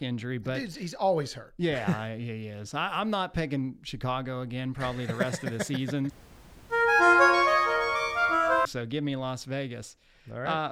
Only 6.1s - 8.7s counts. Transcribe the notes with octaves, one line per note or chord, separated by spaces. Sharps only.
A#4
G#5
F4
C#5
C#6
D#5
A#4
C#6
D6
F5
E4
C5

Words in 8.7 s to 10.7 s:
So give me Las Vegas. All right.